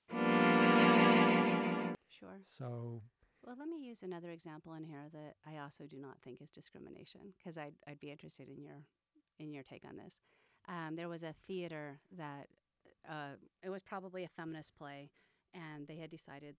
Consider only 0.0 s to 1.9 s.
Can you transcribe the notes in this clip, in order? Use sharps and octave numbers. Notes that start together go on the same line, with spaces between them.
F3 G3 A#3 B3 D4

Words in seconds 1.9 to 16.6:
Sure. so Well, let me use another example in here that I also do not think is discrimination because I'd, I'd be interested in your in your take on this. Um, there was a theater that uh, it was probably a feminist play, and they had decided